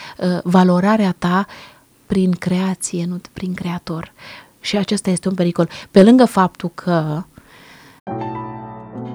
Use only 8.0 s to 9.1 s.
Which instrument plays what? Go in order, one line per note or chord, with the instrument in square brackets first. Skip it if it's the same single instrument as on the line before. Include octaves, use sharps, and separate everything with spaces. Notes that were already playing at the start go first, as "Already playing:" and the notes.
[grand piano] B1 A2 F#3 A3 G5
A5
B5
B2 A3 C4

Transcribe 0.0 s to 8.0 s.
uh, valorarea ta prin creație, nu prin creator. Și acesta este un pericol. Pe lângă faptul că